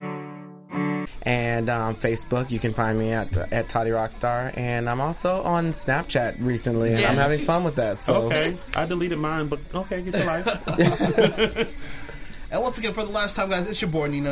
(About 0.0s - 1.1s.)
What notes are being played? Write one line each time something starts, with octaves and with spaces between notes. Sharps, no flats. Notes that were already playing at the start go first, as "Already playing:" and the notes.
Already playing: D3 F#3
D3 F#3